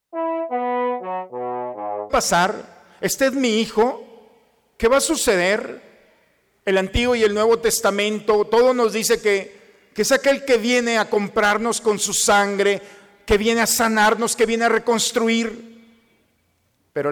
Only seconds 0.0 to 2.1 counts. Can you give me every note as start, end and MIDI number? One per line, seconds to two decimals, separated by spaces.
0.13 0.41 64
0.51 0.94 59
1.01 1.20 54
1.31 1.68 47
1.75 2.00 44